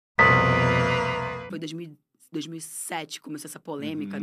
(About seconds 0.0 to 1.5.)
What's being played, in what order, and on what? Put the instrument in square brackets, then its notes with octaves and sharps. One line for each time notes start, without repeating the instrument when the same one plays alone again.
[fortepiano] C2 [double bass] F2 B2 [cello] A#3 B4 [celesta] D#6 B6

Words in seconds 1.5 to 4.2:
foi 2000, 2007, começou essa polêmica, Uhum.